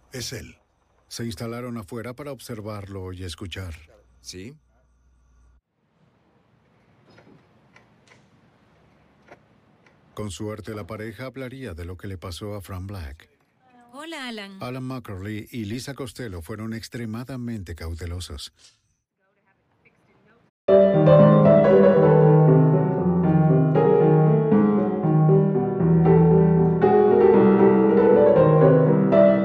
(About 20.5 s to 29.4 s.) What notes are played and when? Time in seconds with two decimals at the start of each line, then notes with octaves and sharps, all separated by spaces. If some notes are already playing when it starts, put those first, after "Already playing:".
20.68 G3 D5 E5
20.94 D#3
21.06 C5 D5
21.19 G#2
21.45 G#2 D5 E5
21.64 B4 C#5
21.70 G3
21.83 B4 C#5
21.96 D#3
22.02 A4 B4
22.22 D#3
22.48 C3
22.73 F#3
22.98 F2
23.23 D#3
23.50 C3
23.75 F#3 G#4 A#4
24.00 D#3
24.27 A3
24.52 G#2
24.77 F#3
25.03 D#3
25.29 G3
25.54 B2
25.80 E2
26.05 E2 G4 A4
26.31 G3
26.57 B2
26.82 G#3 F#4 G#4
27.08 B2 A#4
27.20 G4 A4
27.34 C2
27.59 C2 G4 A4
27.84 G#3
27.89 A#4
27.97 A4 B4
28.10 B2
28.16 D5
28.26 C#5
28.36 D#3 A#4 C5
28.61 C3 B4 C#5
28.87 C2
29.12 C2 D5 E5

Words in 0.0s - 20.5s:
es él. Se instalaron afuera para observarlo y escuchar. ¿Sí? Con suerte, la pareja hablaría de lo que le pasó a Fran Black. Hola, Alan. Alan Mackerley y Lisa Costello fueron extremadamente cautelosos.